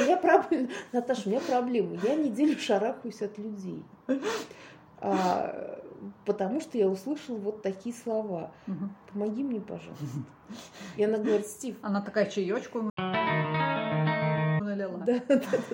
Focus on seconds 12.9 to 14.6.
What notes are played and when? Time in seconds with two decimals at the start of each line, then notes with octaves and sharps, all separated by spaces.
12.98 F#3
13.14 A3 E4
13.27 D#3 D#4
13.44 D#3
13.54 D#4
13.60 C#4
13.76 A3
13.92 D#3
14.07 A3 D#4
14.22 D#3
14.37 D#3